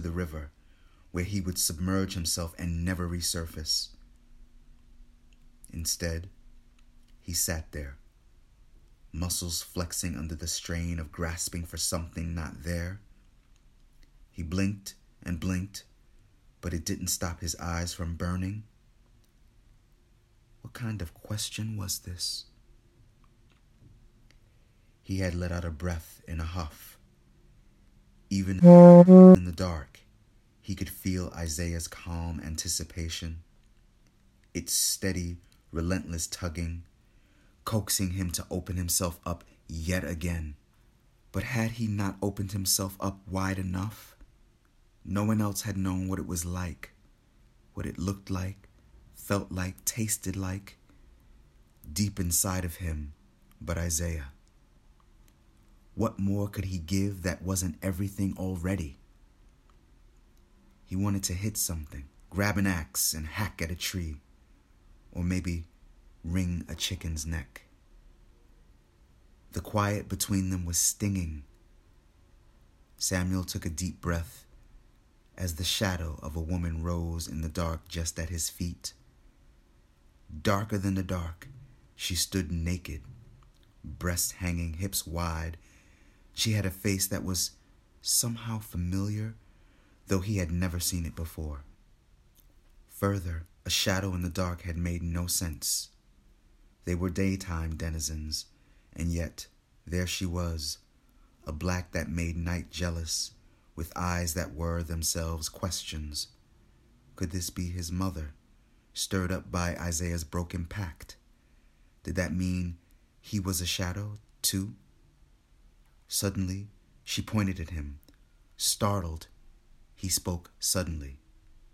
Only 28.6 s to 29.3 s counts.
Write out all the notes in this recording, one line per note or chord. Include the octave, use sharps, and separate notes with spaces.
F3
F#3